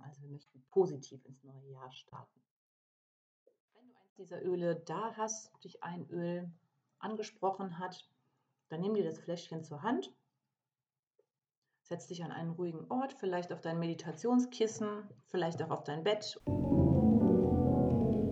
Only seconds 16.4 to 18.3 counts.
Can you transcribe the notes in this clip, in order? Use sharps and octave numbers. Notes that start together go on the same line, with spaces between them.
F#1 D4
C#4
F2 C#3 E3 G3
C4
A2 B3
A#3
F#3 B3 D4 G4
A#3
F1 B3
E2 B2 G#3 C#4
F#1 A#3
A3
G#3